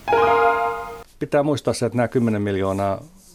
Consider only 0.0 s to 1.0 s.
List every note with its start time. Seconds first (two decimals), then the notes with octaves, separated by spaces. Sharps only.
0.08 G#5
0.13 A#4
0.17 C6
0.22 D#6
0.27 F5